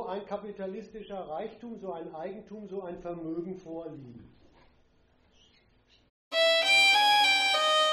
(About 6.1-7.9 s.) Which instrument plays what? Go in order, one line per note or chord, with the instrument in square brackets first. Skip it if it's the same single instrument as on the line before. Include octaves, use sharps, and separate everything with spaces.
[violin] E5
G5
G#5
G5
D#5